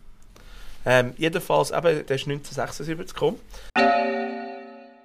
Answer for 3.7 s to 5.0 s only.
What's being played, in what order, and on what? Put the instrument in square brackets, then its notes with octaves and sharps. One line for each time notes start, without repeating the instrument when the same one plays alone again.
[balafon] A#3 C4 G4 C#5 D5 F5